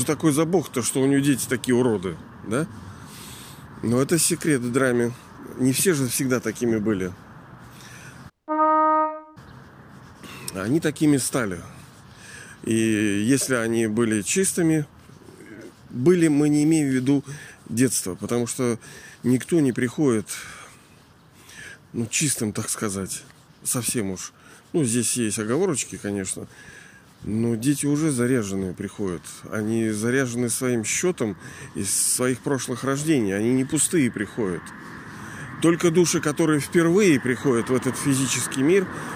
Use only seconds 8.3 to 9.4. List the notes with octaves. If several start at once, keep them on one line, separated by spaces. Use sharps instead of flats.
D#4